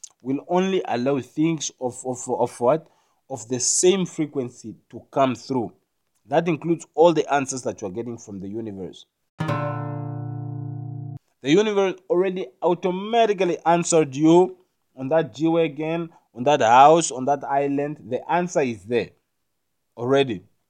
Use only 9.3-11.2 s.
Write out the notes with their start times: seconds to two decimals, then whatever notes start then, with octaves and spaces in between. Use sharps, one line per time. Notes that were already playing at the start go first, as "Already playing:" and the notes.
9.40 D#3
9.48 A#2 D3